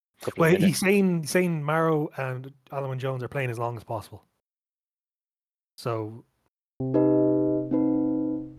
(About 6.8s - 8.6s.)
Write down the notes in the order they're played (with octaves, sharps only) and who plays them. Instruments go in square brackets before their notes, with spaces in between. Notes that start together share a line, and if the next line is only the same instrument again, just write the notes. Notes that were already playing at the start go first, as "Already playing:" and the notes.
Already playing: [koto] C3
[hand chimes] D#4 G4 B4 D#5
C4 D#4 B4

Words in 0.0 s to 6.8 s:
Well, he's saying saying Maro and Alan Jones are playing as long as possible. So,